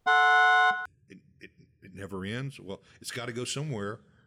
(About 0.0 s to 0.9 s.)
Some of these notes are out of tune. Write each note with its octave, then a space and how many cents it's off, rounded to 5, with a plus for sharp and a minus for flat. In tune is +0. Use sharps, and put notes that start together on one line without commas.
A4 +0 F#5 -10 C6 +0